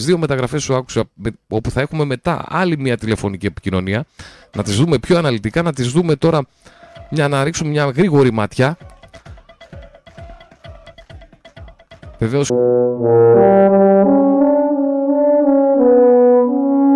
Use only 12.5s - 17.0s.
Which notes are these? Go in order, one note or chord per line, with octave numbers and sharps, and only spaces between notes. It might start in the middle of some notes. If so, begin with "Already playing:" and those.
Already playing: B2
A#2
G3
G3
C#4
D4
C#4
D4
C#4
B3
C#4